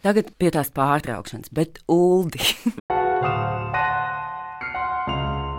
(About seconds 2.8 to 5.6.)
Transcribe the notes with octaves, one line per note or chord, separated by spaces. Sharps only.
F#4 G#4 B4 F5 F#5 A5
D1 C5 F5 F#5 D#6 E7
F#5 A5 C6 F#6 A#6 D#7
F6 C7 C#7
F#5 C6
C#2 F5 C6 F7